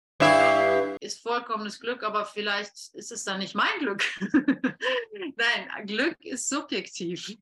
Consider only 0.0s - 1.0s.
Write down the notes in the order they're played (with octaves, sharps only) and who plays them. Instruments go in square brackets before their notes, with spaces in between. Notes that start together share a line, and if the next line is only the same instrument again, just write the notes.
[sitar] G2 E4 E5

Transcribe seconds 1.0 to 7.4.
ist vollkommenes Glück, aber vielleicht ist es dann nicht mein Glück. Nein, Glück ist subjektiv,